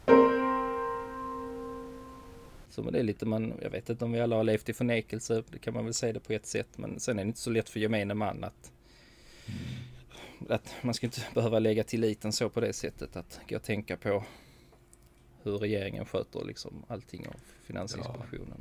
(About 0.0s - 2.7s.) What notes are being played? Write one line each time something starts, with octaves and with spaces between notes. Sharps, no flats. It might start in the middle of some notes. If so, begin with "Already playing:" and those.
C4 A#4 C5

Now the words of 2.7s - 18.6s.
Så det är lite man, jag vet inte om vi alla har levt i förnekelse, det kan man väl säga det på ett sätt. Men sen är det inte så lätt för gemene man att, mm. att man ska inte behöva lägga tilliten så på det sättet att gå och tänka på hur regeringen sköter liksom allting av Finansinspektionen.